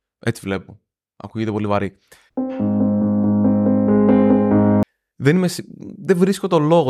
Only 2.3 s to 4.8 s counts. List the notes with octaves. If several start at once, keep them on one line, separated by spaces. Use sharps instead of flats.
C4
G#2
C4
G#2
G#2
C4
C4
G#3
C4
C4
G#2